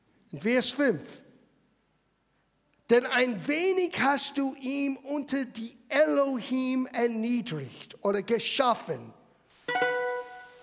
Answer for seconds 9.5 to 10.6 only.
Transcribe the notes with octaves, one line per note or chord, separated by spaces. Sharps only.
B4
F#5
B4